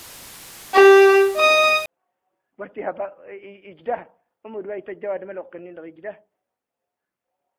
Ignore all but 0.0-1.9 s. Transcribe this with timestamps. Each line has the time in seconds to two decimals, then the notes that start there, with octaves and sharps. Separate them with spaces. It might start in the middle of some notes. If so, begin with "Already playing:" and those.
0.74 G4
1.36 D#5 D#6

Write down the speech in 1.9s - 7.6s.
وارتها يجده أمود ويت الجواد ملوك قنين يجده